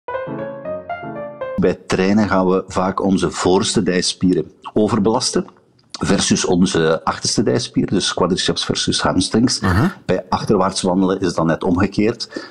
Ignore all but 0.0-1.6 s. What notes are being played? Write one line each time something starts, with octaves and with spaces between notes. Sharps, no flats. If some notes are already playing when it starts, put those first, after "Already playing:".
B4
C5
C#3 E3 A3
C#5
F#2 D#5
F5
C#3 E3 A3
D5
C5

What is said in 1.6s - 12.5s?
bij trainen gaan we vaak onze voorste dijspieren overbelasten versus onze achterste dijspier, dus quadriceps versus hamstrings. Uh -huh. Bij achterwaarts wandelen is dan net omgekeerd.